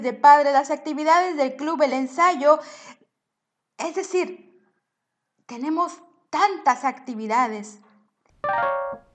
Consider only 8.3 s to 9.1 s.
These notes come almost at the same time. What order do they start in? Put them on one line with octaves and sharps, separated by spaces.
D5 G5 A#5 F5 C#5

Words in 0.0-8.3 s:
de padres, las actividades del club, el ensayo. Es decir, tenemos tantas actividades.